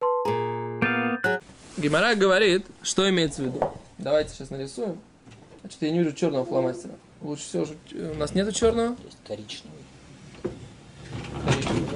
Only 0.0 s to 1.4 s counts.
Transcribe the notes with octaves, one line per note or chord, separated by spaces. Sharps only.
B4 A5 C6
A#2 G#4 A#5
A#3 B3 F5 G6 A6
F#3 G#4 F#6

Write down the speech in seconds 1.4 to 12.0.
Гимара говорит, что имеется в виду. Давайте сейчас нарисуем. А что-то я не вижу черного фломастера. Лучше всего, же- у нас нету черного. Есть коричневый.